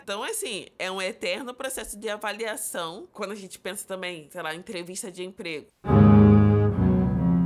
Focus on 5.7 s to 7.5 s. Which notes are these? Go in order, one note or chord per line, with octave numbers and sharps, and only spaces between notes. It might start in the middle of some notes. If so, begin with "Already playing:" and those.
D#2 G#2 C#3 G#3
C#2 F#2 B2 F#3
F2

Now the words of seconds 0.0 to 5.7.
Então, assim, é um eterno processo de avaliação quando a gente pensa também, sei lá, entrevista de emprego.